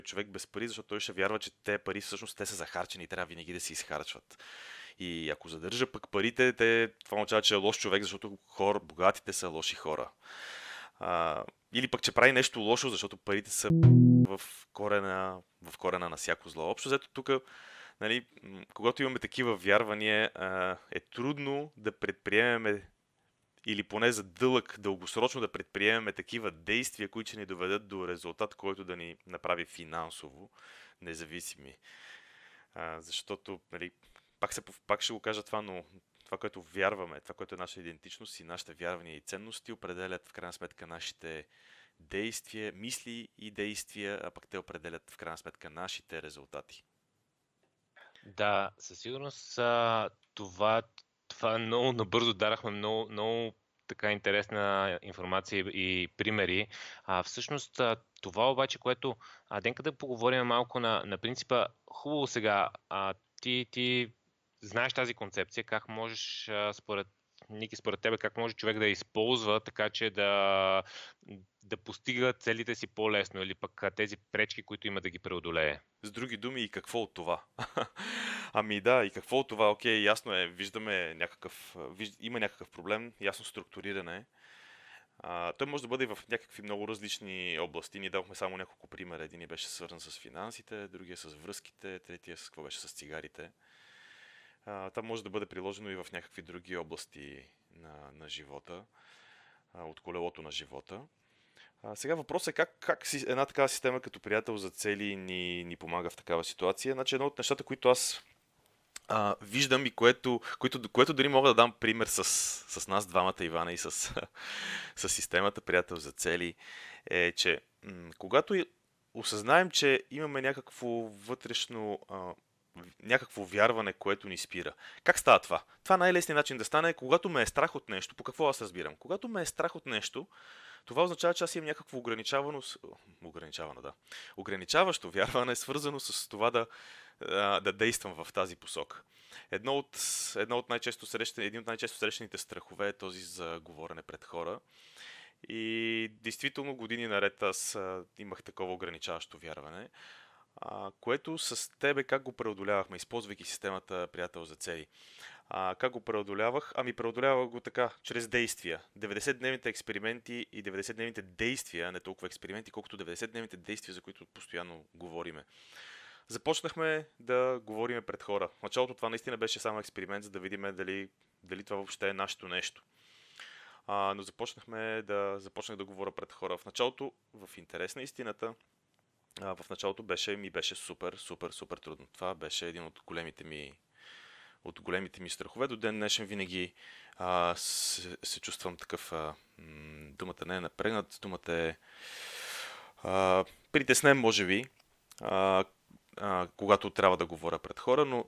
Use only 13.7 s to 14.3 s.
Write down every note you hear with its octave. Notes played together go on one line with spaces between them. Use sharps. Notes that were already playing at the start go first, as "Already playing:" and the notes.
Already playing: E3
B2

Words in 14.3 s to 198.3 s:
в корена, в корена на всяко зло. Общо взето тук, нали, когато имаме такива вярвания, е трудно да предприемеме или поне за дълъг, дългосрочно да предприемеме такива действия, които ще ни доведат до резултат, който да ни направи финансово независими. А, защото, нали, пак, се, пак ще го кажа това, но това, което вярваме, това, което е наша идентичност и нашите вярвания и ценности, определят в крайна сметка нашите действия, мисли и действия, а пък те определят в крайна сметка нашите резултати. Да, със сигурност това, това много набързо дарахме много, много така интересна информация и примери. А, всъщност това обаче, което а, Денка да поговорим малко на, на принципа, хубаво сега, а, ти, ти знаеш тази концепция, как можеш според Ники, според тебе, как може човек да използва така, че да, да постига целите си по-лесно или пък тези пречки, които има да ги преодолее? С други думи, и какво от това? ами да, и какво от това? Окей, ясно е, виждаме някакъв, виж, има някакъв проблем, ясно структуриране. А, той може да бъде и в някакви много различни области. Ние дадохме само няколко примера. Един беше свързан с финансите, другия с връзките, третия с какво беше с цигарите а, това може да бъде приложено и в някакви други области на, на живота, от колелото на живота. Сега въпросът е как, как си, една такава система като приятел за цели ни, ни помага в такава ситуация. Значи едно от нещата, които аз а, виждам и което, което, което дори мога да дам пример с, с нас двамата, Ивана, и с, с системата приятел за цели, е, че м- когато осъзнаем, че имаме някакво вътрешно а, някакво вярване, което ни спира. Как става това? Това най-лесният начин да стане е когато ме е страх от нещо. По какво аз разбирам? Когато ме е страх от нещо, това означава, че аз имам някакво ограничавано, ограничавано, да, ограничаващо вярване, свързано с това да, да действам в тази посока. Едно от, едно от най-често срещани, един от най-често срещаните страхове е този за говорене пред хора. И действително години наред аз имах такова ограничаващо вярване а, което с тебе как го преодолявахме, използвайки системата приятел за цели. А, как го преодолявах? Ами преодолявах го така, чрез действия. 90-дневните експерименти и 90-дневните действия, не толкова експерименти, колкото 90-дневните действия, за които постоянно говориме. Започнахме да говориме пред хора. В началото това наистина беше само експеримент, за да видим дали, дали това въобще е нашето нещо. А, но започнахме да, започнах да говоря пред хора. В началото, в интерес на истината, в началото беше, ми беше супер, супер, супер трудно. Това беше един от големите ми от големите ми страхове. До ден днешен винаги а, се, се чувствам такъв. А, думата не е напрегнат, думата е а, притеснен, може би, а, а, когато трябва да говоря пред хора, но